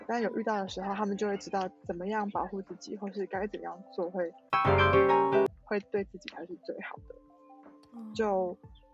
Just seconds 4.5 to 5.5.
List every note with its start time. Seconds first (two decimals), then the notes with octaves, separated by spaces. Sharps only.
4.53 G5 B5 C#6 D#6 E6 G#6
4.64 F#1 G3 A#3 C5 D5 F5
4.78 C6 D6 E6 G6 G#6 D7
4.93 G3 C#4 G4 C5 C#6
5.09 A#4 C#5 G#5 A#5
5.32 G#3 G4 B4 E5